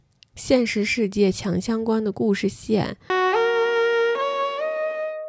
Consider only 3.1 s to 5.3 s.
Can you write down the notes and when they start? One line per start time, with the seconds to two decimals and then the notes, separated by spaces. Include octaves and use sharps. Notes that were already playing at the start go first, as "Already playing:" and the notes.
Already playing: F#4
3.34 A#4
4.18 C#5
4.59 D#5